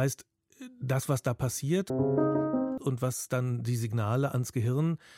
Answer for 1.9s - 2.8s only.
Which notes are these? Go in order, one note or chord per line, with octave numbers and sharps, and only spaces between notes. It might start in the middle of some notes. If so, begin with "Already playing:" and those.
Already playing: C3
C#3
D#4
D#4
C4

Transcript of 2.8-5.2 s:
und was dann die Signale ans Gehirn